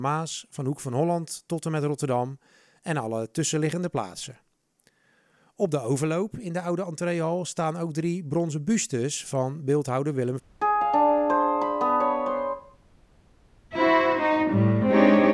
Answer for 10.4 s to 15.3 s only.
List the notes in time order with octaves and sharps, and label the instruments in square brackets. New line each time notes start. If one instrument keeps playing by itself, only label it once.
[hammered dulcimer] G#4
F5
D4
C5
B5
B3
C#5
C5
[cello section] E4 F#4 C5
D#4
A2 G3
G#3 C4 D4 D#4 G4 C#5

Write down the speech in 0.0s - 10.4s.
Maas, van Hoek van Holland tot en met Rotterdam en alle tussenliggende plaatsen. Op de overloop in de oude entreehal staan ook drie bronzen bustes van beeldhouder Willem